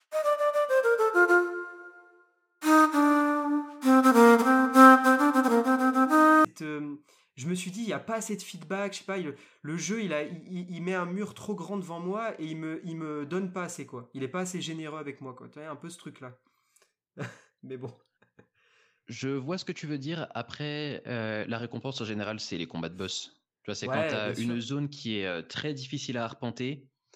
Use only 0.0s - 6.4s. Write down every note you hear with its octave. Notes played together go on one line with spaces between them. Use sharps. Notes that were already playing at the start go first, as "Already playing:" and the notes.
D#5
D5
D5
D5
C5
A#4
A4
F4
F4
D#4
D4
C4
C4
A#3
A#3
C4
C4
C4
D4
C4
C4
A#3
C4
C4
C4
D#4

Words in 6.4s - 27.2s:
euh, je me suis dit, il n'y a pas assez de feedback, je sais pas, le jeu, il a, il, met un mur trop grand devant moi et il me, il me donne pas assez quoi. Il est pas assez généreux avec moi quoi. Tu vois, un peu ce truc là. Mais bon. Je vois ce que tu veux dire. Après, la récompense en général, c'est les combats de boss. Tu vois, c'est quand tu as une zone qui est très difficile à arpenter,